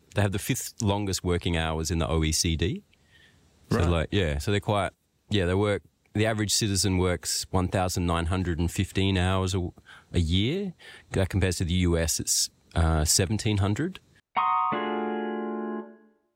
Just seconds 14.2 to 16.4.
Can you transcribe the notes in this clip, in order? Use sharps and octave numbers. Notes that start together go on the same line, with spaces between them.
F#5 A#5 C6 C#6 D#6
A3 D4 F4 F#4 G#4